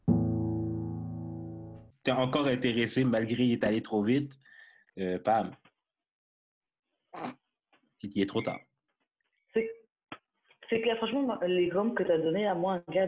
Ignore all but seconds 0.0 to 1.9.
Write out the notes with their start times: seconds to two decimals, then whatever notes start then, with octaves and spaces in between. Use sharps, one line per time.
0.08 E2 A2